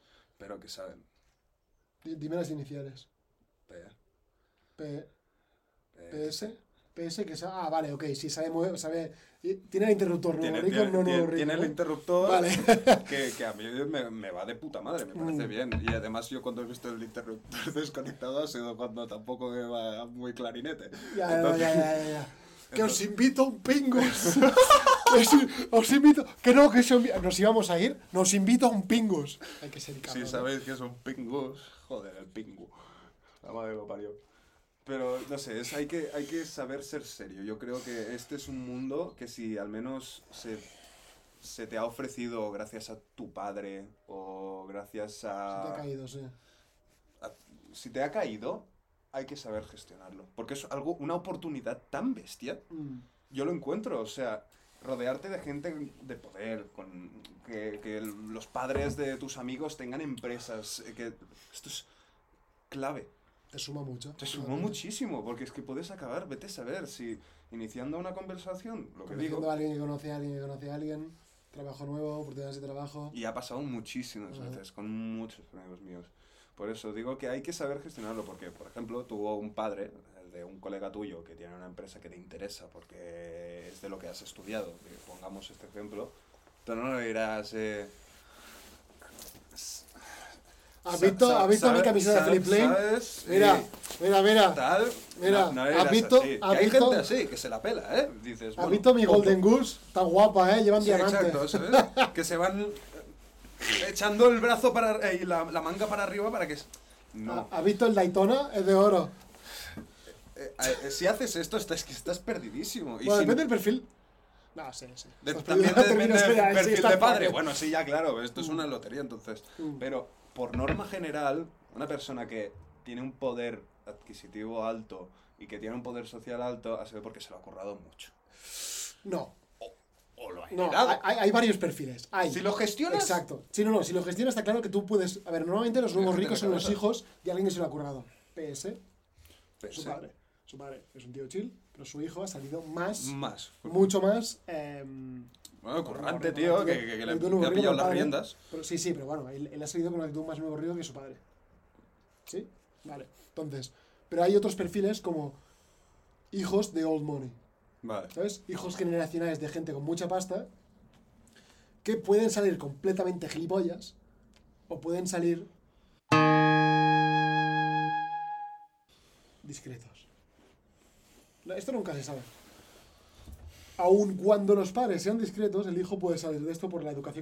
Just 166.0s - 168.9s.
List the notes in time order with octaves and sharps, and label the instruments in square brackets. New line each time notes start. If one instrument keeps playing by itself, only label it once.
[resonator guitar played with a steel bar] D#3 [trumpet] G#5